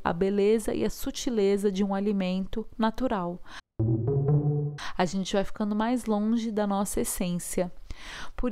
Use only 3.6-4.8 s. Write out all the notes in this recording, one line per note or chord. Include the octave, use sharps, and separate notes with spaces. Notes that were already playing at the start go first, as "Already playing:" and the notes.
A2
B2
C#3
D3